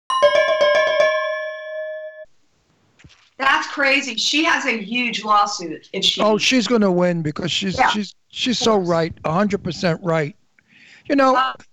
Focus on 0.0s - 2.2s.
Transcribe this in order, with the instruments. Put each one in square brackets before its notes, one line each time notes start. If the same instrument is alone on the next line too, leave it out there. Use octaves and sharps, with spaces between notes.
[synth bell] C6
D5
D#5
D#5
D5
D#5
D5
D#5